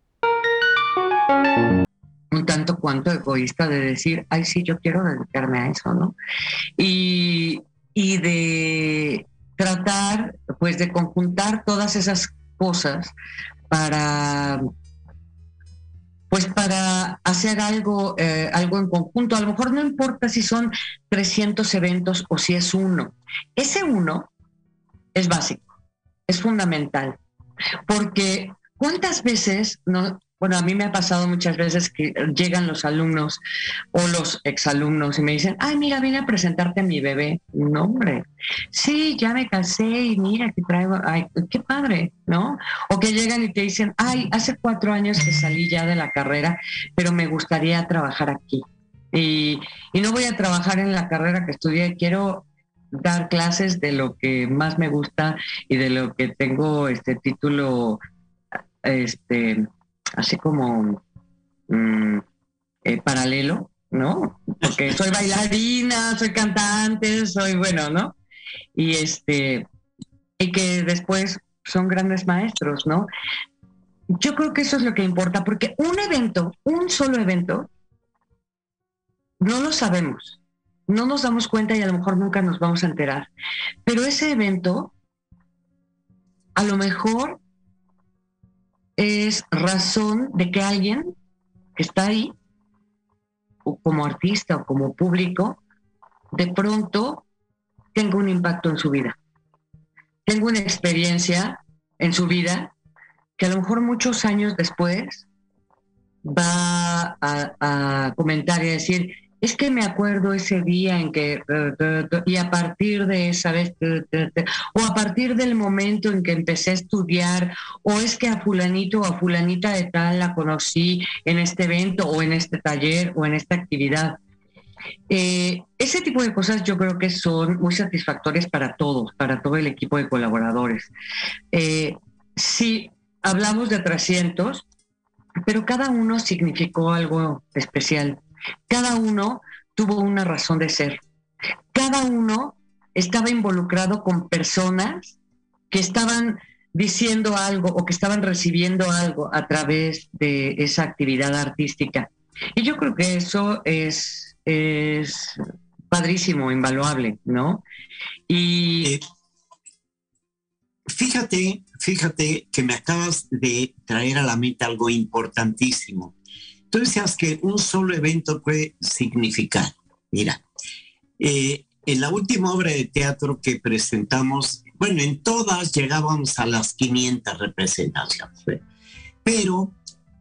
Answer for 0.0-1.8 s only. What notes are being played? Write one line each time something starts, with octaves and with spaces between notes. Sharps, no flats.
A#4
A#6
F#6
D6
F#4
G#5
C#4
A5
A#2
F#2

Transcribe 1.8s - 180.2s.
un tanto cuanto egoísta de decir, ay, sí, yo quiero dedicarme a eso, ¿no? Y, y de tratar, pues, de conjuntar todas esas cosas para pues para hacer algo, eh, algo en conjunto. A lo mejor no importa si son 300 eventos o si es uno. Ese uno es básico, es fundamental, porque ¿cuántas veces no, bueno, a mí me ha pasado muchas veces que llegan los alumnos o los exalumnos y me dicen, ay, mira, vine a presentarte a mi bebé. No, hombre, sí, ya me casé y mira que traigo, ay, qué padre, ¿no? O que llegan y te dicen, ay, hace cuatro años que salí ya de la carrera, pero me gustaría trabajar aquí. Y, y no voy a trabajar en la carrera que estudié, quiero dar clases de lo que más me gusta y de lo que tengo este título este así como mm, eh, paralelo, ¿no? Porque soy bailarina, soy cantante, soy bueno, ¿no? Y este, y que después son grandes maestros, ¿no? Yo creo que eso es lo que importa, porque un evento, un solo evento, no lo sabemos, no nos damos cuenta y a lo mejor nunca nos vamos a enterar, pero ese evento, a lo mejor es razón de que alguien que está ahí, o como artista o como público, de pronto tenga un impacto en su vida. Tenga una experiencia en su vida que a lo mejor muchos años después va a, a comentar y a decir, es que me acuerdo ese día en que, y a partir de esa vez, o a partir del momento en que empecé a estudiar, o es que a fulanito o a fulanita de tal la conocí en este evento, o en este taller, o en esta actividad. Eh, ese tipo de cosas yo creo que son muy satisfactorias para todos, para todo el equipo de colaboradores. Eh, si hablamos de 300, pero cada uno significó algo especial cada uno tuvo una razón de ser. Cada uno estaba involucrado con personas que estaban diciendo algo o que estaban recibiendo algo a través de esa actividad artística. Y yo creo que eso es, es padrísimo, invaluable, ¿no? Y... Eh, fíjate, fíjate que me acabas de traer a la mente algo importantísimo. Tú decías que un solo evento puede significar. Mira, eh, en la última obra de teatro que presentamos, bueno, en todas llegábamos a las 500 representaciones, pero